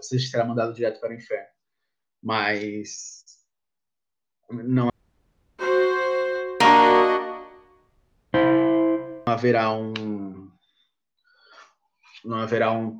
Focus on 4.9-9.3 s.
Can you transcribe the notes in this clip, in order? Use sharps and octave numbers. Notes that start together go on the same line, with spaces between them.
F#4 C5
A#3 D4 F#4 D#5
E4 C5